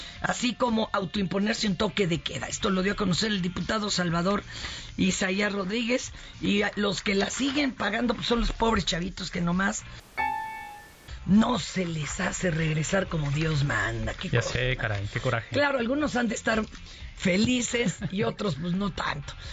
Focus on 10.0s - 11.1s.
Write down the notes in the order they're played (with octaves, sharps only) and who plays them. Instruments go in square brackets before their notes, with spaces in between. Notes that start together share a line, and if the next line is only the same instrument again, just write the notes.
[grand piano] G#5 A5 A6 C#7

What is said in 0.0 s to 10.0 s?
así como autoimponerse un toque de queda. Esto lo dio a conocer el diputado Salvador Isaías Rodríguez y los que la siguen pagando pues, son los pobres chavitos que nomás